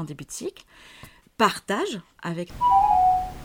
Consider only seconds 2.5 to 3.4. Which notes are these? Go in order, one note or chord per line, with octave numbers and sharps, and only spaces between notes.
B5
G5
G#5
F#5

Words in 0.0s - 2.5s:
début de cycle, partage avec